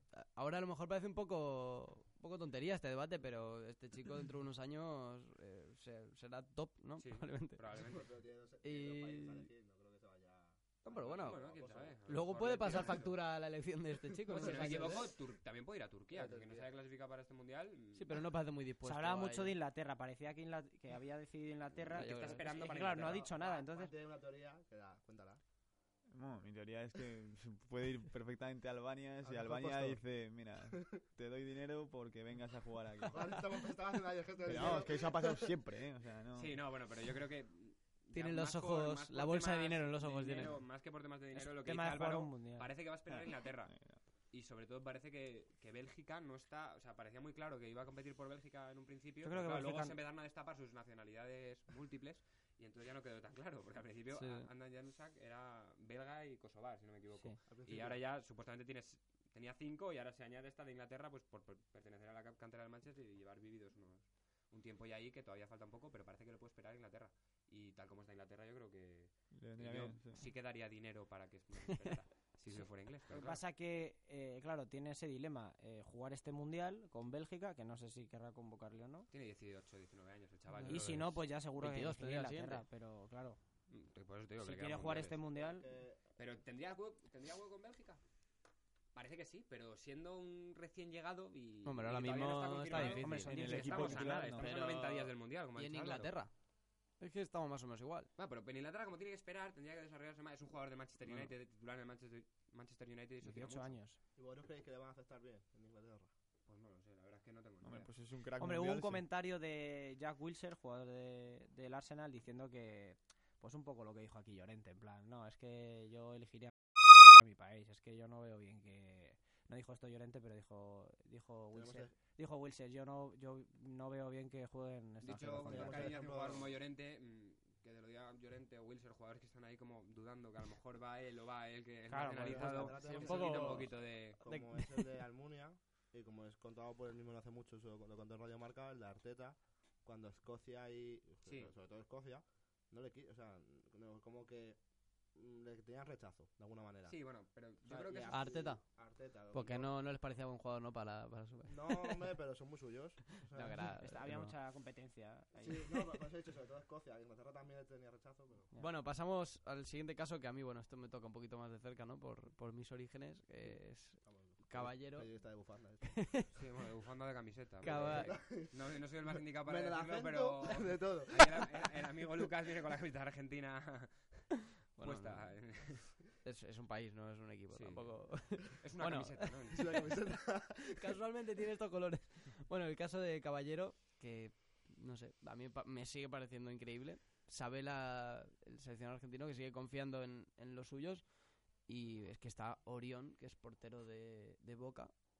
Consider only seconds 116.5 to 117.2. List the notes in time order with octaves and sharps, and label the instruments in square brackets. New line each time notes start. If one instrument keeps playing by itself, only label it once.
[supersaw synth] D#6